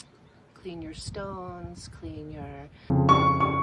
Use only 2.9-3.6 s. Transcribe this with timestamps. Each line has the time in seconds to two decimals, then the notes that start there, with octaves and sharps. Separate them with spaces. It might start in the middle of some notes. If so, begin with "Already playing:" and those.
Already playing: F2 C#3 F3
3.09 C#6
3.40 C#6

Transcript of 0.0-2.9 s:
clean your stones, clean your